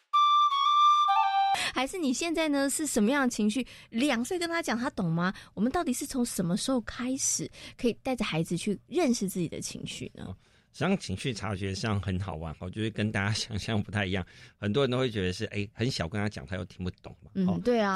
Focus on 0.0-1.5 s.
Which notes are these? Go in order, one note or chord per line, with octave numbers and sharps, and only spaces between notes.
D6
C#6
D6
G5
A5
G5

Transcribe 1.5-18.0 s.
还是你现在呢是什么样的情绪？两岁跟他讲，他懂吗？我们到底是从什么时候开始可以带着孩子去认识自己的情绪呢？实际上，情绪察觉上很好玩，哦就是跟大家想象不太一样。很多人都会觉得是，哎，很小跟他讲，他又听不懂嘛。嗯，对啊。